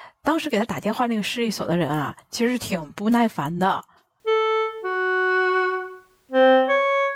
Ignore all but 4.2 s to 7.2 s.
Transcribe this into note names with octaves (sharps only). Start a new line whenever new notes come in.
A4
F#4
C4
C#5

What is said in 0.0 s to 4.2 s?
当时给他打电话那个市役所的人啊，其实是挺不耐烦的，